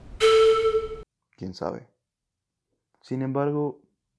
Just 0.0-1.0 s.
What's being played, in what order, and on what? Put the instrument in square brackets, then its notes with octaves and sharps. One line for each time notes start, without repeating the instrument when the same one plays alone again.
[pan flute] A4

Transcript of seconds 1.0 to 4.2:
¿Quién sabe? Sin embargo,